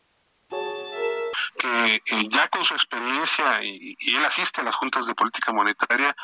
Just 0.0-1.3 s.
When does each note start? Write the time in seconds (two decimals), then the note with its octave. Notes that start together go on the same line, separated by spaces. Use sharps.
0.52 F#4 G#4 C#5 A5
0.93 A#4 E5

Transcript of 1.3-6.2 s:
que eh, ya con su experiencia y, él asiste a las juntas de política monetaria,